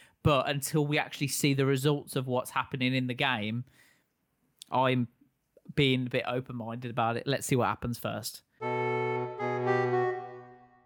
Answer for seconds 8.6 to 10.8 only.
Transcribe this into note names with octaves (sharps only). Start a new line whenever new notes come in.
B2 A4
B2 G#4
G4
F#4